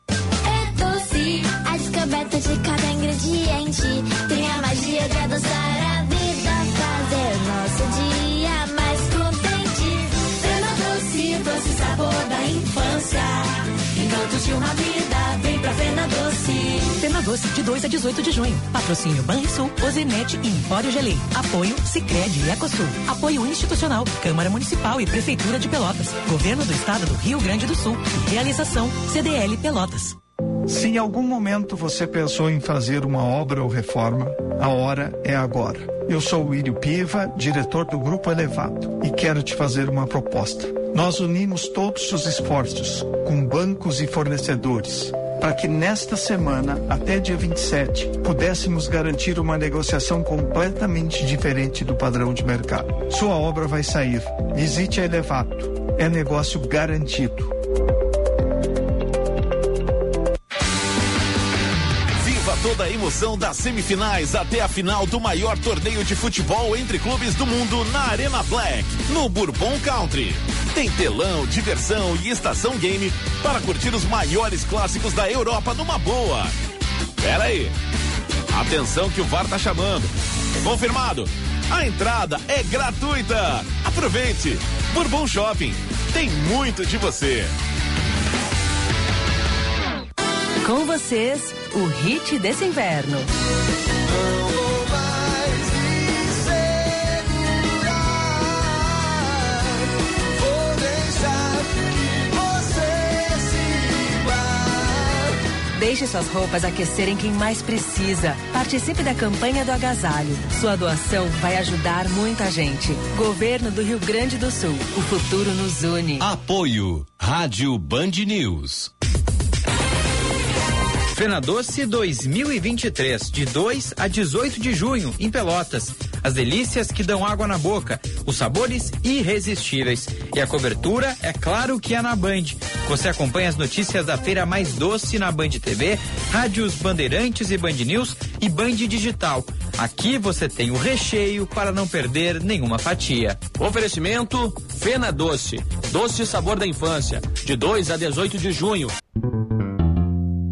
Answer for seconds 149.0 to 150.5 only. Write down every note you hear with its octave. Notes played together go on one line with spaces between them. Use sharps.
A2
B2
A2
A2
G2
E2
F2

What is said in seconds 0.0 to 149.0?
É doce, a descoberta de cada ingrediente. Tem a magia de adoçar a vida, fazer nosso dia mais contente. Fena doce, doce sabor da infância. Encantos de uma vida, vem pra Fena Doce. Fena Doce, de 2 a 18 de junho. Patrocínio Banrisul, Ozenete e Empório Gelei. Apoio Sicredi e Ecosul. Apoio institucional, Câmara Municipal e Prefeitura de Pelotas. Governo do Estado do Rio Grande do Sul. Realização CDL Pelotas. Se em algum momento você pensou em fazer uma obra ou reforma, a hora é agora. Eu sou o Írio Piva, diretor do Grupo Elevado, e quero te fazer uma proposta. Nós unimos todos os esforços com bancos e fornecedores para que nesta semana, até dia 27, pudéssemos garantir uma negociação completamente diferente do padrão de mercado. Sua obra vai sair. Visite a Elevato. É negócio garantido. toda a emoção das semifinais até a final do maior torneio de futebol entre clubes do mundo na Arena Black, no Bourbon Country. Tem telão, diversão e estação game para curtir os maiores clássicos da Europa numa boa. Pera aí. Atenção que o VAR tá chamando. Confirmado. A entrada é gratuita. Aproveite. Bourbon Shopping. Tem muito de você. Com vocês, o hit desse inverno. Deixe suas roupas aquecerem quem mais precisa. Participe da campanha do agasalho. Sua doação vai ajudar muita gente. Governo do Rio Grande do Sul. O futuro nos une. Apoio Rádio Band News. Fena Doce 2023, de 2 a 18 de junho, em Pelotas. As delícias que dão água na boca, os sabores irresistíveis. E a cobertura, é claro que é na Band. Você acompanha as notícias da feira mais doce na Band TV, rádios Bandeirantes e Band News e Band Digital. Aqui você tem o recheio para não perder nenhuma fatia. Oferecimento Fena Doce, doce sabor da infância, de 2 a 18 de junho.